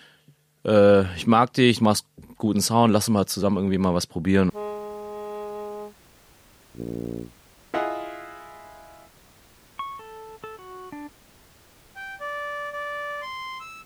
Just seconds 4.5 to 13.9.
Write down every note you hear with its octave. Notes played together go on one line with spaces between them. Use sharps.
G#3
A#1
E4 F4 G#4 D#5 F#5
C#6
A4
A4
F#4
D4
G5
D5
D5
C6
E6